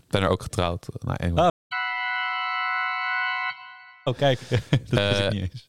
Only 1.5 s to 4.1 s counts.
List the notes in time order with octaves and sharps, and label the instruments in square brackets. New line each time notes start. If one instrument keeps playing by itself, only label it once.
[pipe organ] F#5 B5 C6 E6 F#6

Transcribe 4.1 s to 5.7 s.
Oh, kijk. dat Eh, ik niet eens.